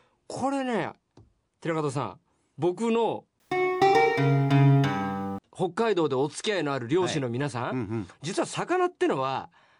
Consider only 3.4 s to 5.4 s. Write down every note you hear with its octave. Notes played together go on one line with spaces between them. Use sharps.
F#4
G4
A#4
C#3
C#3
G2